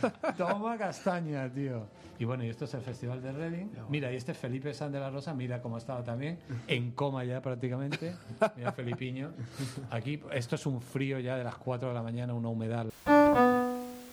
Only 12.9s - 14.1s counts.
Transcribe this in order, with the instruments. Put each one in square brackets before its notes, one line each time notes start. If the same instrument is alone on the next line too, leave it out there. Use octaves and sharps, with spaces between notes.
[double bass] D4
B3